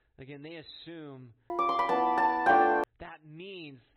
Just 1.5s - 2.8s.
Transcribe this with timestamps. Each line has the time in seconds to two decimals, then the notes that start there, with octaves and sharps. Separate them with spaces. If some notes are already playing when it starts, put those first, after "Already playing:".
Already playing: F4 B5
1.59 D6
1.69 C6
1.79 B5
1.89 B3 E4 A5
2.18 A5
2.46 A3 D4 F4 G5